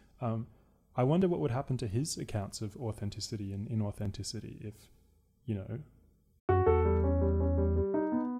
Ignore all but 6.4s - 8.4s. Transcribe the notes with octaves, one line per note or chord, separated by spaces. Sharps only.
F#2 F#4
E2 A4
G3
C#4
G3
C#4
G3
G3
D#4
B3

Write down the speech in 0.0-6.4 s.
Um, I wonder what would happen to his accounts of authenticity and inauthenticity if you know,